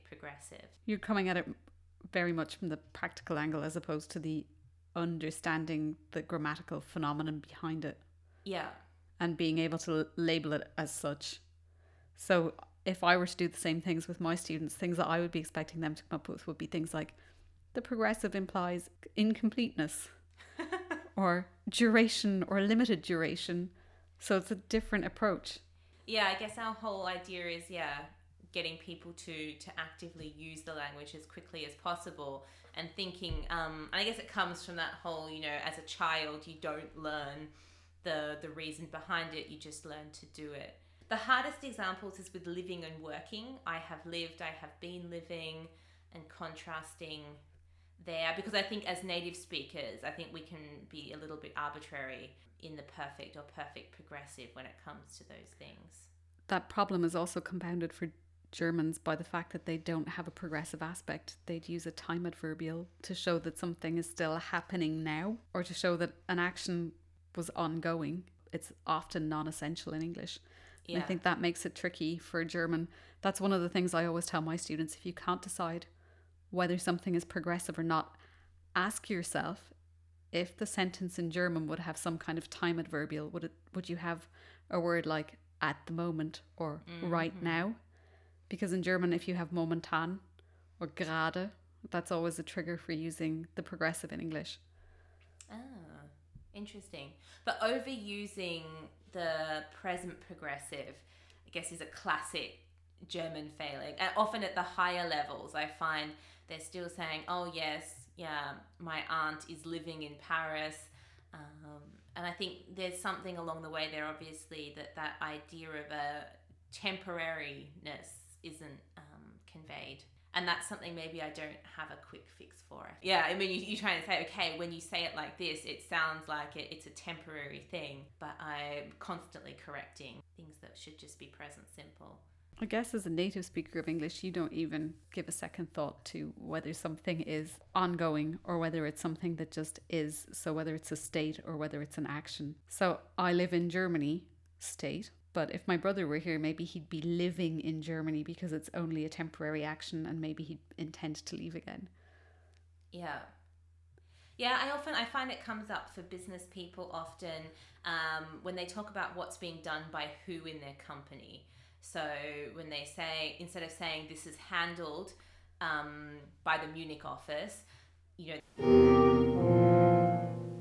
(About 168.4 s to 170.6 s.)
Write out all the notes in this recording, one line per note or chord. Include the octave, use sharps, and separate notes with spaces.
E2 C3 G4 A#4
A#2 E3 F3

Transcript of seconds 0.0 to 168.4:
progressive. You're coming at it very much from the practical angle as opposed to the understanding the grammatical phenomenon behind it. Yeah. And being able to label it as such. So if I were to do the same things with my students, things that I would be expecting them to come up with would be things like the progressive implies incompleteness or duration or limited duration. So it's a different approach. Yeah, I guess our whole idea is yeah, getting people to to actively use the language as quickly as possible and thinking um and I guess it comes from that whole, you know, as a child you don't learn the the reason behind it, you just learn to do it. The hardest examples is with living and working. I have lived, I have been living and contrasting there because I think as native speakers, I think we can be a little bit arbitrary in the perfect or perfect progressive when it comes to those things. That problem is also compounded for Germans by the fact that they don't have a progressive aspect. They'd use a time adverbial to show that something is still happening now or to show that an action was ongoing. It's often non essential in English. Yeah. I think that makes it tricky for a German. That's one of the things I always tell my students if you can't decide whether something is progressive or not, ask yourself if the sentence in German would have some kind of time adverbial. Would it would you have a word like at the moment or mm-hmm. right now? Because in German if you have momentan or gerade, that's always a trigger for using the progressive in English. Ah, interesting. But overusing the present progressive, I guess, is a classic German failing. And often at the higher levels, I find they're still saying, oh, yes, yeah, my aunt is living in Paris. Um, and I think there's something along the way there, obviously, that that idea of a temporariness isn't um, conveyed. And that's something maybe I don't have a quick fix for. Yeah, I mean, you, you try and say, okay, when you say it like this, it sounds like it, it's a temporary thing, but I'm constantly correcting things that should just be present simple. I guess as a native speaker of English, you don't even give a second thought to whether something is ongoing or whether it's something that just is. So, whether it's a state or whether it's an action. So, I live in Germany, state. But if my brother were here, maybe he'd be living in Germany because it's only a temporary action and maybe he'd intend to leave again. Yeah. Yeah, I often I find it comes up for business people often um, when they talk about what's being done by who in their company. So when they say, instead of saying this is handled um, by the Munich office, you know,